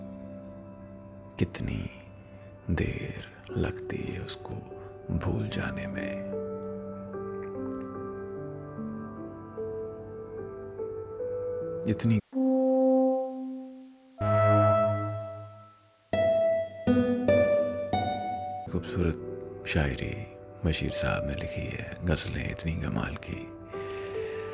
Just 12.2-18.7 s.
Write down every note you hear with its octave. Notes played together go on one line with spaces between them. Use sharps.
C4
G#2 E5
E5
B3
D5
F#5